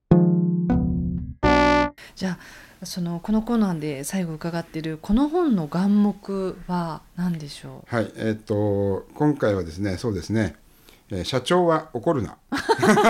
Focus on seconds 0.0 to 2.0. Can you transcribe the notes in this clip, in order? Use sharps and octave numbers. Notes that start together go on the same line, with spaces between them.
D#3 F3 G#3
E1 C#2 B3
B1 B2 D4 F#4